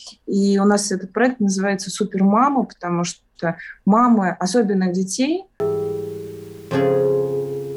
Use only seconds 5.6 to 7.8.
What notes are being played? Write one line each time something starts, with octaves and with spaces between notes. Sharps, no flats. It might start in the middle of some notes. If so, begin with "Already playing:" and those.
Already playing: G#2 E3 G3 A4
F2 C#3 F3 G#4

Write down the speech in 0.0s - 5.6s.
и у нас этот проект называется «Супермама», потому что мамы особенных детей–